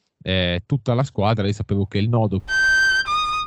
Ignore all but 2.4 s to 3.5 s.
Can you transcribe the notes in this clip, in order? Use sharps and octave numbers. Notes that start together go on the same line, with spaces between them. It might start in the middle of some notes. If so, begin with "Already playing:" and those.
G6
D#6